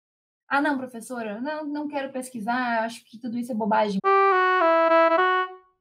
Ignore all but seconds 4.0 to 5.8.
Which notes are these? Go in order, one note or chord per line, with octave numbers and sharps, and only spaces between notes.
G4
F#4
E4
E4
E4
F#4